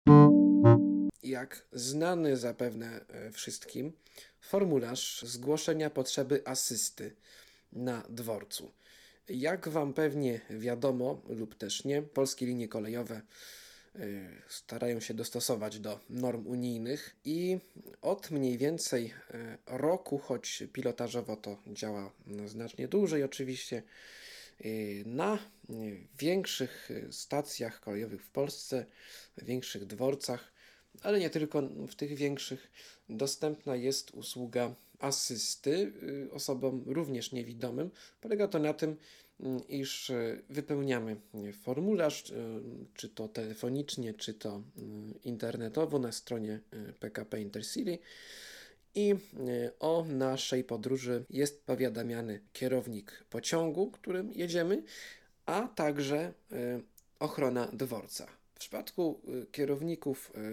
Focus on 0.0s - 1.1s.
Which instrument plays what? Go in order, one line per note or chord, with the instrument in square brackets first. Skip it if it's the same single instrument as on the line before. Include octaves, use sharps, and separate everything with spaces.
[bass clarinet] D3 [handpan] G3 A#3 D4
[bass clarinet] A#2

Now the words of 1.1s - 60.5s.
jak znany zapewne e, wszystkim formularz zgłoszenia potrzeby asysty na dworcu. Jak Wam pewnie wiadomo, lub też nie, polskie linie kolejowe e, starają się dostosować do norm unijnych i od mniej więcej roku, choć pilotażowo to działa znacznie dłużej oczywiście, na większych stacjach kolejowych w Polsce, większych dworcach, ale nie tylko w tych większych, dostępna jest usługa asysty y, osobom również niewidomym. Polega to na tym, y, iż wypełniamy formularz, czy to telefonicznie, czy to internetowo na stronie PKP Intercity i e, o naszej podróży jest powiadamiany kierownik pociągu, którym jedziemy, a także e, ochrona dworca. W przypadku e, kierowników